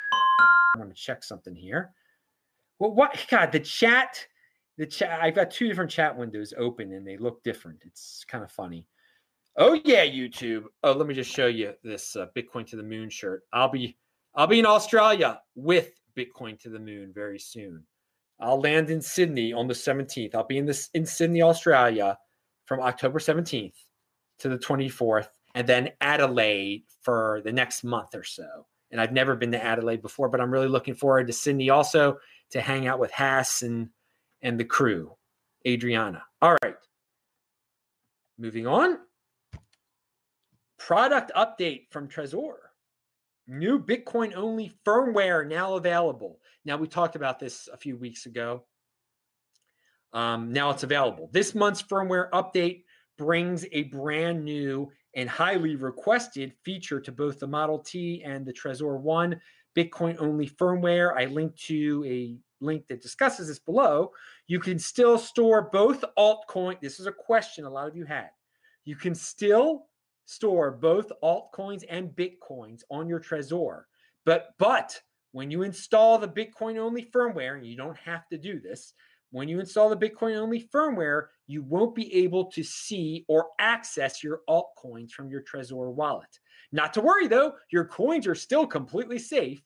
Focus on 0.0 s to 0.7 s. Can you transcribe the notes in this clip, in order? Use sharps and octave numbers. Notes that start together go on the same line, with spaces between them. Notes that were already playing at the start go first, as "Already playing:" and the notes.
Already playing: G#6
C6
F6